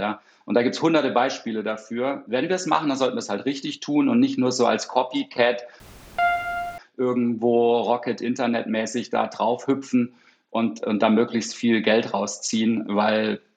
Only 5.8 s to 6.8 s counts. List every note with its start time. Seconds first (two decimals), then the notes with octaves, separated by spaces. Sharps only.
6.18 F5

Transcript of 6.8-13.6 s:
irgendwo Rocket Internet mäßig da drauf hüpfen und, und da möglichst viel Geld rausziehen, weil